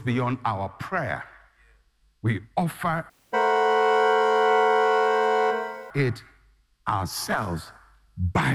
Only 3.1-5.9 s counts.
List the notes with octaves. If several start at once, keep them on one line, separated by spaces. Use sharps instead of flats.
A3 A#4 C5 F#5 B5